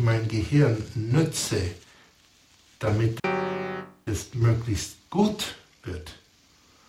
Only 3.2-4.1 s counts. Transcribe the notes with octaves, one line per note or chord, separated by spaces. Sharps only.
G1 F#3 G4 D7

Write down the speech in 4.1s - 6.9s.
es möglichst gut wird,